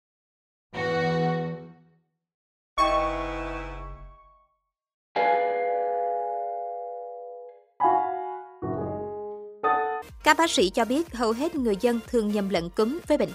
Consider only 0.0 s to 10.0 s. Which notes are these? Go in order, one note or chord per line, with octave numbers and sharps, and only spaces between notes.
E2 F#4
F#1 G#2 B3 E4 D#5 E5 G5 C#6
G#4 B4 D5 F5 G#5
F#4 F5 F#5 G#5 B5
F#1 F#4
G#3 G#4
A4 F#5 D#6 A6